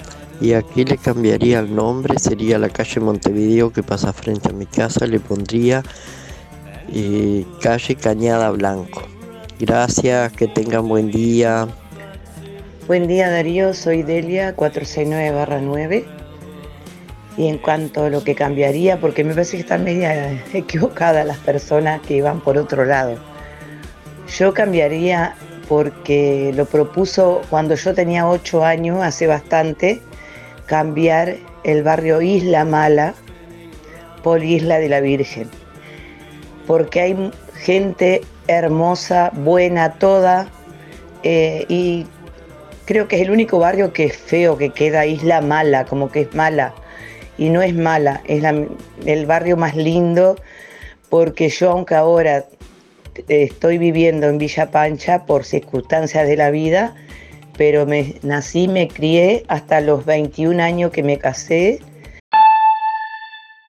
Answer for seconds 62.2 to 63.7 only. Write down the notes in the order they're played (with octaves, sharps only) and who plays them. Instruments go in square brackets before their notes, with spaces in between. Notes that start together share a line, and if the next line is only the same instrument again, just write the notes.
[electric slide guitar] A5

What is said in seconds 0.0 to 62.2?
Y aquí le cambiaría el nombre. Sería la calle Montevideo que pasa frente a mi casa. Le pondría eh, calle Cañada Blanco. Gracias, que tengan buen día. Buen día Darío, soy Delia 469-9 y en cuanto a lo que cambiaría, porque me parece que están media equivocadas las personas que van por otro lado. Yo cambiaría porque lo propuso cuando yo tenía 8 años, hace bastante, cambiar el barrio Isla Mala por Isla de la Virgen. Porque hay gente hermosa, buena, toda, eh, y creo que es el único barrio que es feo, que queda Isla Mala, como que es mala. Y no es mala, es la- el barrio más lindo, porque yo aunque ahora eh, estoy viviendo en Villa Pancha por circunstancias de la vida, pero me nací, me crié hasta los 21 años que me casé